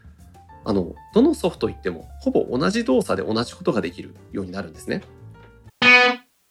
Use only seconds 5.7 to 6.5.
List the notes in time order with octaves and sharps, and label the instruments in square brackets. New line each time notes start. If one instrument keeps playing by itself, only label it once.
[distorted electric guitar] B3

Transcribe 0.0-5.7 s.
あの、どのソフト行ってもほぼ同じ動作で同じことができるようになるんですね。